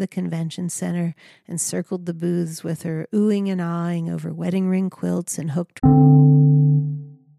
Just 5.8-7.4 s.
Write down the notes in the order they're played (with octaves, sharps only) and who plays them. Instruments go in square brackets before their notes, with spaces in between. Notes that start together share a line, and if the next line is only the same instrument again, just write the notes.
[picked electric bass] D3 C4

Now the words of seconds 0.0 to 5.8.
the convention center and circled the booths with her, oohing and ahhing over wedding ring quilts and hooked